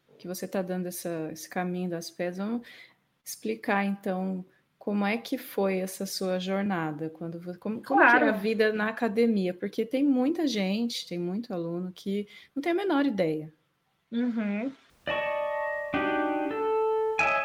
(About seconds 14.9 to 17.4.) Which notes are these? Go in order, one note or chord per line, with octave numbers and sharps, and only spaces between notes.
D5 D#5 A5 C#6
D4 D#4 F#4 G4
A4
C#5 D#5 E5 G#5